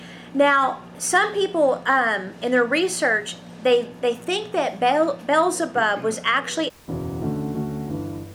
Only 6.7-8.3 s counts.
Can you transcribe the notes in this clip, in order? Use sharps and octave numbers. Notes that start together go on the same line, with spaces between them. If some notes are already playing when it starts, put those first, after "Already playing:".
F#1 E2 B2 F#3
D2 D3 A3 C#4 F#4
D2 D3 A3 C#4 F#4
G1 G2 E3